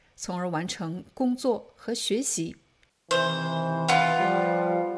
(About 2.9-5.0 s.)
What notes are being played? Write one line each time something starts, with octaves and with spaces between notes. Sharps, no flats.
C3 D#3 E3 C5
B3 F4
F3 G3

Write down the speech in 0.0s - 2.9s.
从而完成工作和学习。